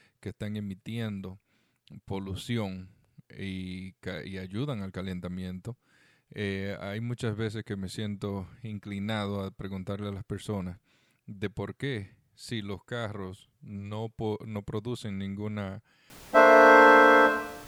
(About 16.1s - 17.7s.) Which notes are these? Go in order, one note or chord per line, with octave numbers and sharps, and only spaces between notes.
A3 A#3 D4 C5 E5